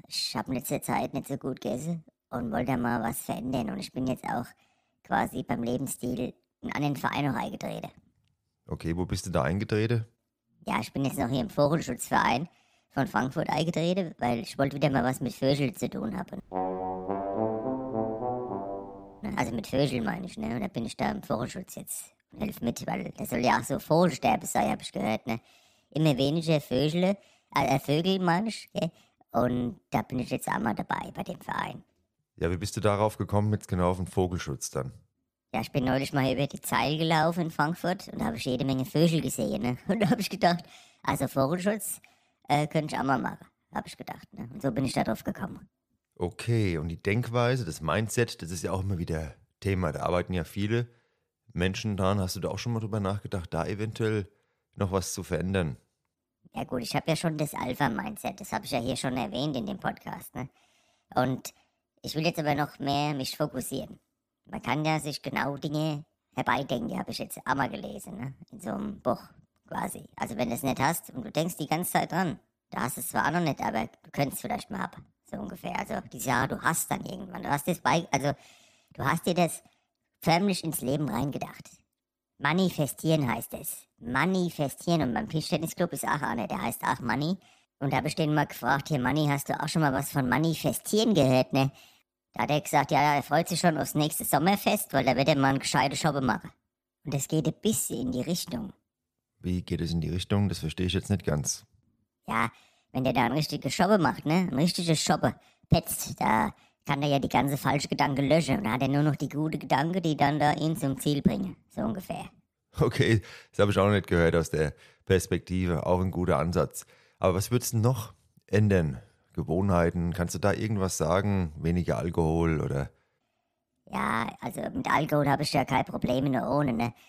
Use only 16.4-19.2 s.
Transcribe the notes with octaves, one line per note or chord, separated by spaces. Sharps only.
F#2
F#2
G2
A2
C3
A2
B2
G2